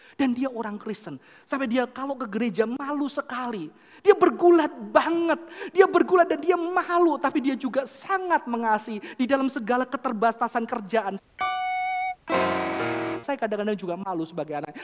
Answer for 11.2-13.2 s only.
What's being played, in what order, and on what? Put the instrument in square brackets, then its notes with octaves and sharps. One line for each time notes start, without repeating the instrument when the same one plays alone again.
[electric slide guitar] F#5 [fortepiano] D6
[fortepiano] F#2 C5 E5 [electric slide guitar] E4 F#4 D#5
[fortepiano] A#2